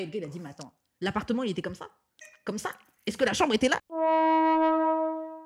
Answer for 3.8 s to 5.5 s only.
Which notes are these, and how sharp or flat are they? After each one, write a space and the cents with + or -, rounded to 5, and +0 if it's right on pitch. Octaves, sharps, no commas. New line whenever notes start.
D#4 +45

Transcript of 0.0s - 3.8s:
Le gars, il a dit, mais attends, l'appartement, il était comme ça? Comme ça Est-ce que la chambre était là?